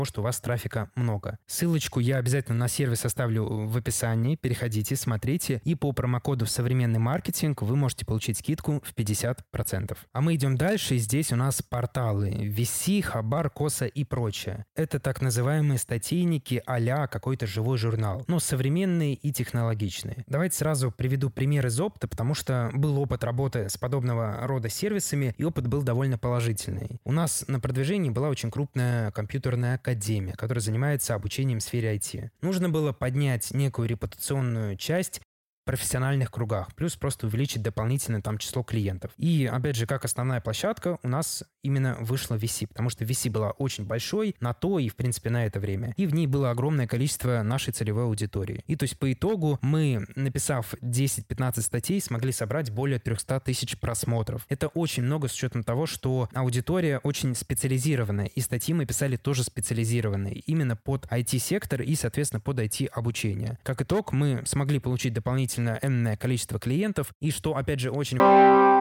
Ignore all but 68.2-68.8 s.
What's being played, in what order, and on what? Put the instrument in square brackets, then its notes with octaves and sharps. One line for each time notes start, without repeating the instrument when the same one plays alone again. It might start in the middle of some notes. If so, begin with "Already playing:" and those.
Already playing: [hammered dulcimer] G3 C4 G4